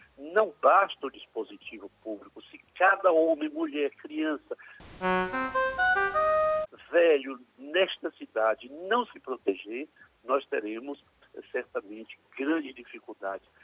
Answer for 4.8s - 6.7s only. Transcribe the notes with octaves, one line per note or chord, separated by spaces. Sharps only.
F#3
C4
C5
F#5
G4
D#5